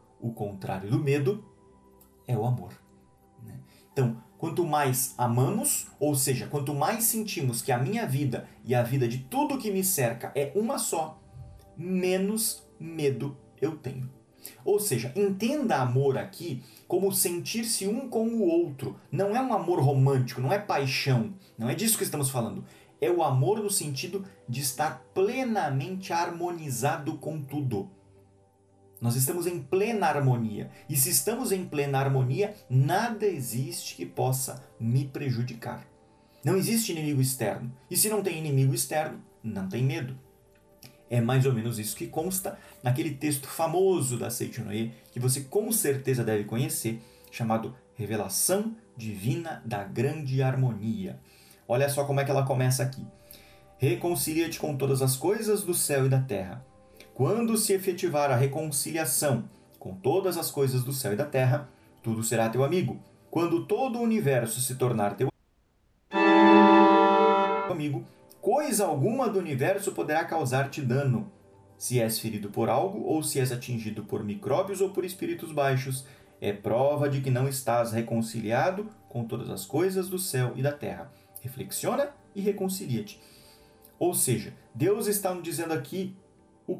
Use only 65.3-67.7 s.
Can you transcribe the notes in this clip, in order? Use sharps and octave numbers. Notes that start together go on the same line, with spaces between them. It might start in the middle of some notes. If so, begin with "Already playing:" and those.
G3 G#3 E4 A5
A4